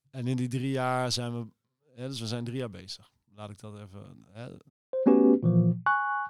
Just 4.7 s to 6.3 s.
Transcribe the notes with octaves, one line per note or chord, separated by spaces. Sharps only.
C5
A3 B3 C#4 F#4 G4 B4
A#2 E3 F3
G#5 C#6 F#6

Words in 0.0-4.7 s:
En in die drie jaar zijn we... Hè, dus we zijn drie jaar bezig. Laat ik dat even... Hè,